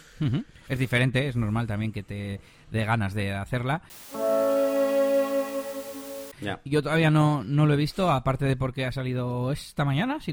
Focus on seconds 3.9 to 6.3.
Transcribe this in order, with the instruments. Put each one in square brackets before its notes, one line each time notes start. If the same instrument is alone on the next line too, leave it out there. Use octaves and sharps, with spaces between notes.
[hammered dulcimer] A3 [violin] C#4